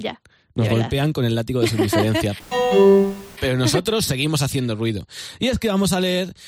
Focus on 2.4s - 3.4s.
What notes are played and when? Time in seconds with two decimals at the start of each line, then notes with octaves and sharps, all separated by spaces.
2.52 B3 A#5
2.71 G3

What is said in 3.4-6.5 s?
Pero nosotros seguimos haciendo ruido. Y es que vamos a leer